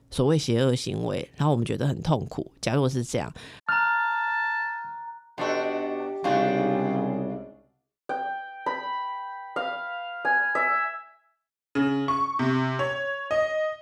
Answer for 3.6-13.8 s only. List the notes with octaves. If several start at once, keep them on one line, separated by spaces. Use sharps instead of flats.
A5 A#5 F6 F#6
B2 D4 D#4 F#4 G4 A4
C2 G#2 C#3 D4 F4 F#4 G5
G5
B5
F5
G#5
E5
C#3
C#6
C3
C#5
D#5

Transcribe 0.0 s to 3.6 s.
所谓邪恶行为，然后我们觉得很痛苦。假如是这样，